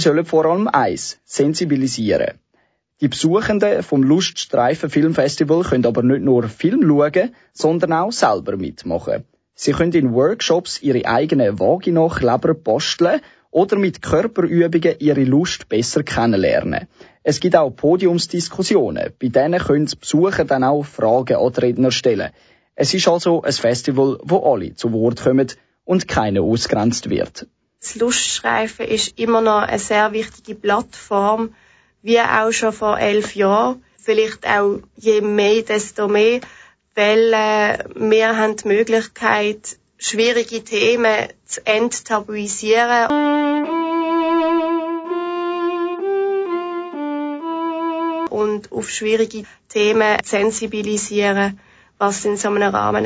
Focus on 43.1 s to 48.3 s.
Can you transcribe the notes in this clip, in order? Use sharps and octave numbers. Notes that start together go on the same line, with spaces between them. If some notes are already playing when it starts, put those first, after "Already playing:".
Already playing: D4
E4
F4
G4
F4
D4
E4